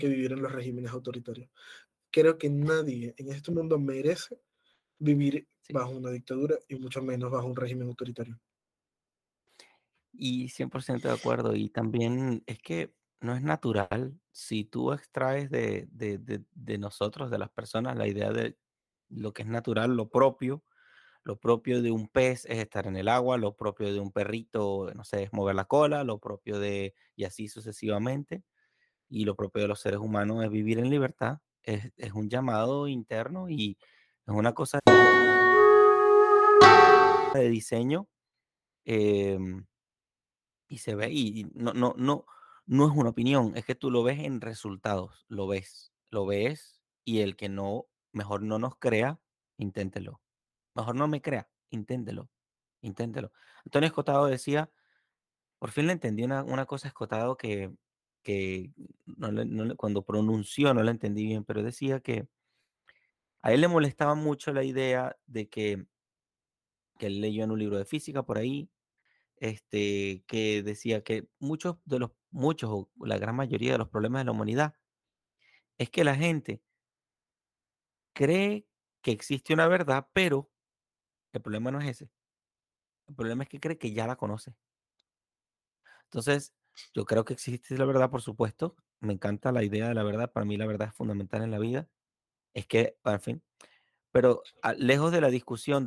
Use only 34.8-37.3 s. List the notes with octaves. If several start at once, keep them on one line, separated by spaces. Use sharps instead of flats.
F#4
G#4
F#4 G4 A4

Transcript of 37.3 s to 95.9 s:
de diseño. Em, y se ve, y no, no, no, no es una opinión, es que tú lo ves en resultados, lo ves, lo ves y el que no, mejor no nos crea, inténtelo. Mejor no me crea, inténtelo, inténtelo. Antonio Escotado decía, por fin le entendí una, cosa Escotado que, que cuando pronunció no la entendí bien, pero decía que a él le molestaba mucho la idea de que, que él leyó en un libro de física por ahí, este, que decía que muchos de los, muchos o la gran mayoría de los problemas de la humanidad es que la gente cree que existe una verdad, pero el problema no es ese. El problema es que cree que ya la conoce. Entonces, yo creo que existe la verdad, por supuesto. Me encanta la idea de la verdad. Para mí la verdad es fundamental en la vida. Es que, en fin, pero lejos de la discusión